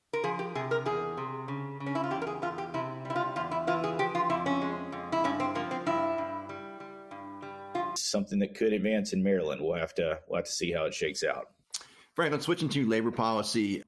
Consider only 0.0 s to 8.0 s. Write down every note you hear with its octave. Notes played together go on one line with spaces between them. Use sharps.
A#4
F3 G#4
G4
C3 G#4
A#4
E2 G#4
C3
C#3
C#3
C#4
E4
F4
E2 G4
A#4
G#4
E2 F4
G4
C3 E4
G3 E4
F4
E2 F4
E4
E3 F4
G#4
F3 G4
F4
F2 E4
C#4
G#3
F2
E4
G2 C#4
C4
F3 A#3
C4
G2 E4
G2
G3
G3
G2
G3
F3 F4